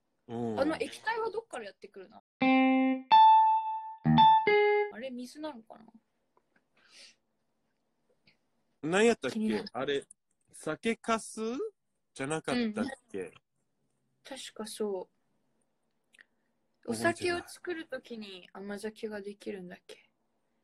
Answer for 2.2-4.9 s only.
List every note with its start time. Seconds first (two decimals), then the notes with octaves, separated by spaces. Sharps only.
2.42 C4
3.12 A5
4.06 D#2
4.18 A5
4.47 G#4